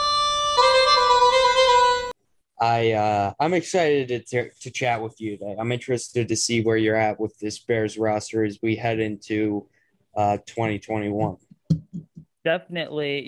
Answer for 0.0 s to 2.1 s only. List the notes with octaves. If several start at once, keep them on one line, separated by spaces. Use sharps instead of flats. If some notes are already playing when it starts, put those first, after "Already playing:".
Already playing: D5
B4
C5
C5
D5
B4
B4
B4
C5
B4
C5
B4